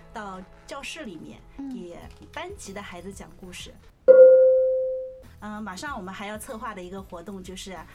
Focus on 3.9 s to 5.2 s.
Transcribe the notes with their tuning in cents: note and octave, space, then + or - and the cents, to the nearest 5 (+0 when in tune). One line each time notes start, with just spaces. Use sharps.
C5 -15